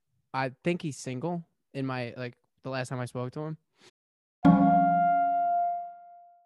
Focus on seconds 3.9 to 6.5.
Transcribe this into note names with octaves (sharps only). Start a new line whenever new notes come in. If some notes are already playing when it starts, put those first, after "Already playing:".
F3 G3 C#4 F5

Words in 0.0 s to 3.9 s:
I think he's single in my, like, the last time I spoke to him,